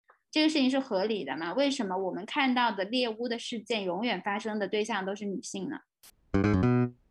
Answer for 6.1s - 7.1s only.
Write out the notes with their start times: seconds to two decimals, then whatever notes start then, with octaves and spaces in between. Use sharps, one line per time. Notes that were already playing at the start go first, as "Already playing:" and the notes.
6.34 G2
6.44 G#2
6.53 F#2
6.63 B2